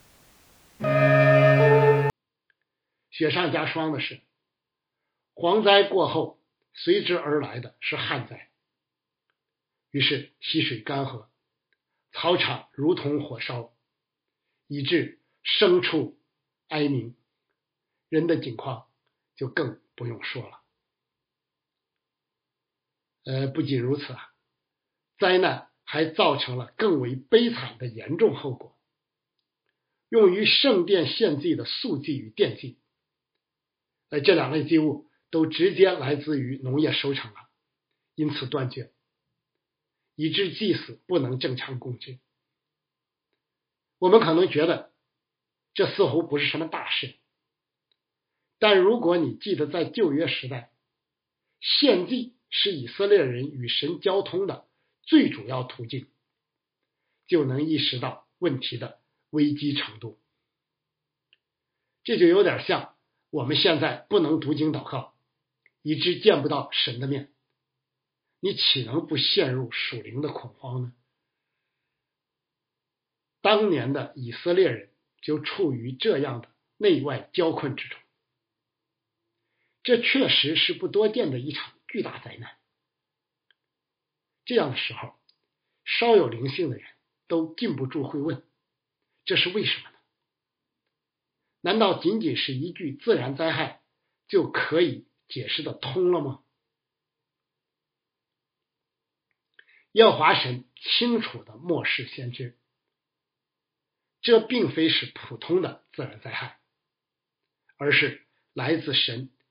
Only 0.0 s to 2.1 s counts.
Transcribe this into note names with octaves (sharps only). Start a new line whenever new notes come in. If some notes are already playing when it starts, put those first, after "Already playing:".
C#3 D#5
A4